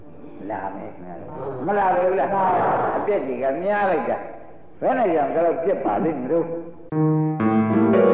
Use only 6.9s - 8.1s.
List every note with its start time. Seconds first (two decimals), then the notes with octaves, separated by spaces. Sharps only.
6.92 D#3
7.40 A2
7.70 G3 A3 A#3 E4
7.93 F#4 G#4 A#4 B4 C#5 D5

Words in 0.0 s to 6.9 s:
လာမယ်ခင်ဗျားတို့မလာဘူးလားအပြက်ကြီးကများလိုက်တာဘယ်နဲ့ကြောင့်တော့ပြက်ပါလိမ့်မလို့